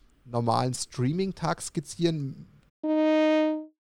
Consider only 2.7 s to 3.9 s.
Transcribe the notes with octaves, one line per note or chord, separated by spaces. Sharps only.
D#4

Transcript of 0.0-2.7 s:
normalen Streaming-Tag skizzieren